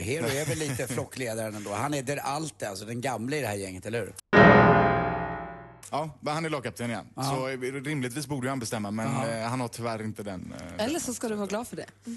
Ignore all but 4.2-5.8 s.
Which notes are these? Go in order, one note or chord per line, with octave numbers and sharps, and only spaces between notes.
B1 E2 C#3 F3 G3 G#3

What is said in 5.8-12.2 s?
Ja, men han är lagkapten igen. Så eh, rimligtvis borde ju han bestämma, men eh, han har tyvärr inte den. eh, Eller så ska du vara glad för det.